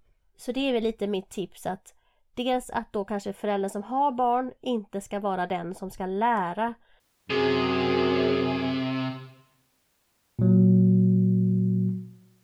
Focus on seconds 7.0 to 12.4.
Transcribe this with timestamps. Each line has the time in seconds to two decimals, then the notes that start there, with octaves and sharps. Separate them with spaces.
7.30 F#2 C3 G#4
10.39 A#2 F#3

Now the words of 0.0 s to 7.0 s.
Så det är väl lite mitt tips att dels att då kanske föräldern som har barn inte ska vara den som ska lära